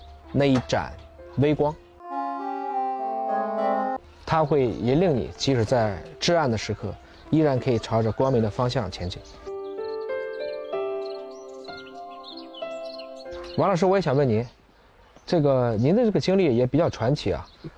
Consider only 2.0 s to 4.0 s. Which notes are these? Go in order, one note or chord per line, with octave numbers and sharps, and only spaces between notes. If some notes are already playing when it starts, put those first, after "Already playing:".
Already playing: F4
C#4
G4
C4
A3
G#3 C#5 D#5
C4 D5 E5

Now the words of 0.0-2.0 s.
那一盏微光，